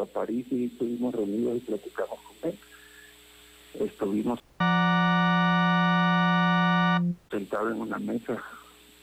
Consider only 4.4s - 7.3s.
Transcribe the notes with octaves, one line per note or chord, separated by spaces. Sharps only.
F3 D5 F#5 A#5